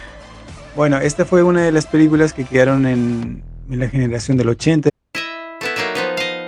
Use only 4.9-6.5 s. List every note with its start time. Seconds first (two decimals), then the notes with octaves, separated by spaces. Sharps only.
5.15 E4 D#5 E5
5.61 A3 B3 E4
5.76 F#3 A#3 D#4 D5 E5
5.95 F3 B3 D#4
6.17 D#5 F5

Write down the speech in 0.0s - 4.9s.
Bueno, esta fue una de las películas que quedaron en, en la generación del 80,